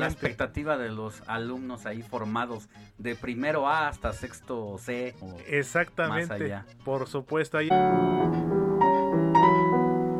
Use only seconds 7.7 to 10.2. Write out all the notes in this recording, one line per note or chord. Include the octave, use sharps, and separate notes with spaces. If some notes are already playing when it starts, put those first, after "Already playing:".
Already playing: D2 F#3 F#5
A#1
E2
G3
C#4 A#5
E3
A#5
F#3 B5
B3